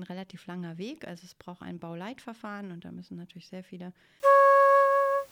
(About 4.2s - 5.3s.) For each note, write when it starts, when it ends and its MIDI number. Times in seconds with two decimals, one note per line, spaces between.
4.23 5.18 73